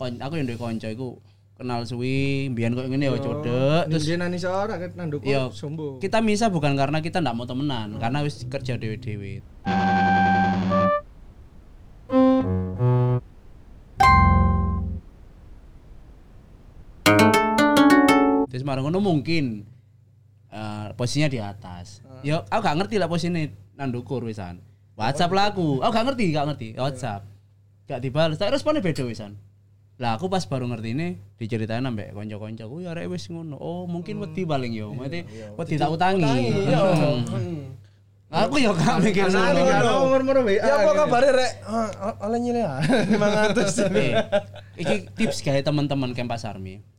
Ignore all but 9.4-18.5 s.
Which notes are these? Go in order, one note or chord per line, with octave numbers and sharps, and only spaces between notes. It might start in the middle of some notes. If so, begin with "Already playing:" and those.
G2 F#3 G5
D5
C4
F#2
B2
F1 C2 G5 C6
G#2
A3
A4
D4
C#4
F#4
A4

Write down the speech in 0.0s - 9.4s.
kon, aku yang duwe kanca iku kenal suwi, mbiyen koyo ngene ya codek Terus dia nani seorang kan nanduk Iya. sombong. Kita misah bukan karena kita ndak mau temenan, karena wis kerja dewe-dewe.